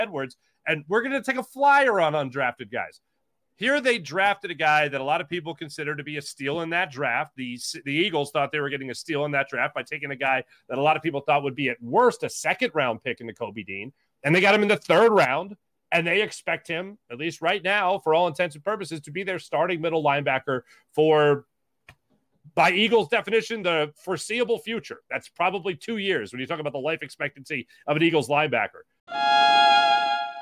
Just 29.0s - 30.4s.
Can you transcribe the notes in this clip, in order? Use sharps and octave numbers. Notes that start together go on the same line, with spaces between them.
F5 G#5